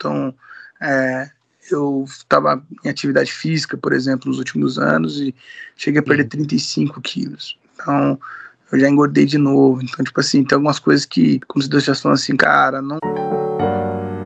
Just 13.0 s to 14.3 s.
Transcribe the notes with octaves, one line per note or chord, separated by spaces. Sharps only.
D3 F#3 A3 A#5
G5
D3 F#3 A3
G2 F#3 A#3 D4 F#5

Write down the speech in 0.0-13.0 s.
Então, é, eu estava em atividade física, por exemplo, nos últimos anos e cheguei a perder uhum. 35 quilos. Então, eu já engordei de novo. Então, tipo assim, tem algumas coisas que, como se Deus já falando assim, cara, não,